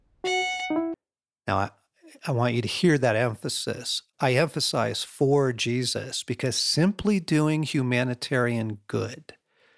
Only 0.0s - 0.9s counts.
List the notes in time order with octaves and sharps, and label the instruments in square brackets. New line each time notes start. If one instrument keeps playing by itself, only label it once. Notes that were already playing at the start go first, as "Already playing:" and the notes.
[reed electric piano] F#4 [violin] F#5
[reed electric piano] D#4
E4